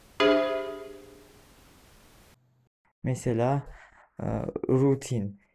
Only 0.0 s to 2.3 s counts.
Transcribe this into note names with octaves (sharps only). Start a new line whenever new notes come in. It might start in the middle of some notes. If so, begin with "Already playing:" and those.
D4 G4 G#4 C5 E5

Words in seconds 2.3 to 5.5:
Mesela rutin.